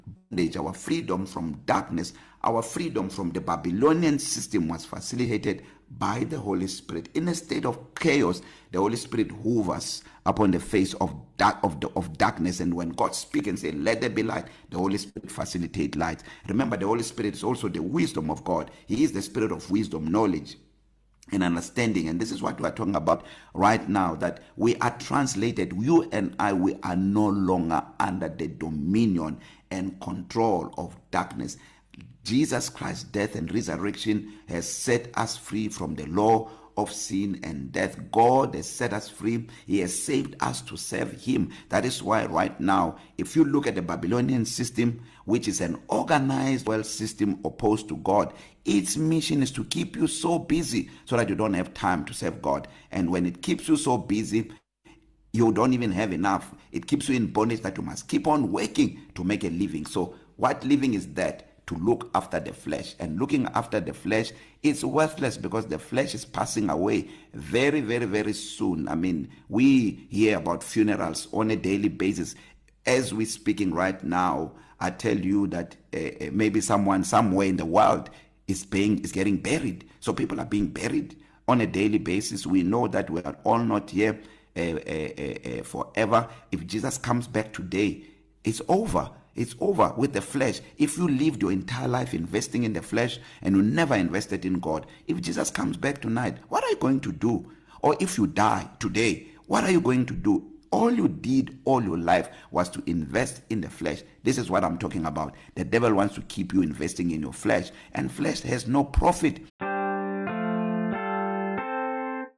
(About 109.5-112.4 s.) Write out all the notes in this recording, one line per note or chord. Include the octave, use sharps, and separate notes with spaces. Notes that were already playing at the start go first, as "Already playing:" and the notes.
G3 D4 G4 C5
F3 A3 F4
G3 F4 A4
C4 A4 C5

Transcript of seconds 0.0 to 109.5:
bondage, our freedom from darkness, our freedom from the Babylonian system was facilitated by the Holy Spirit. In a state of chaos, the Holy Spirit hovers upon the face of dark of the of darkness and when God speaks and say let there be light, the Holy Spirit facilitate light. Remember the Holy Spirit is also the wisdom of God. He is the spirit of wisdom, knowledge, and understanding and this is what we are talking about right now that we are translated you and I we are no longer under the dominion and control of darkness Jesus Christ's death and resurrection has set us free from the law of sin and death. God has set us free. He has saved us to serve him. That is why right now, if you look at the Babylonian system, which is an organized world system opposed to God, its mission is to keep you so busy so that you don't have time to serve God. And when it keeps you so busy, you don't even have enough. It keeps you in bondage that you must keep on working to make a living. So what living is that? To look after the flesh. And looking after the flesh is worthless because the flesh is passing away very very very soon. I mean we hear about funerals on a daily basis. As we speaking right now i tell you that uh, maybe someone somewhere in the world is being is getting buried. So people are being buried on a daily basis. We know that we are all not here uh, uh, uh, forever. If jesus comes back today it's over. It's over with the flesh. If you lived your entire life investing in the flesh and you never invested in God, if Jesus comes back tonight, what are you going to do? Or if you die today, what are you going to do? All you did all your life was to invest in the flesh. This is what I'm talking about. The devil wants to keep you investing in your flesh, and flesh has no profit.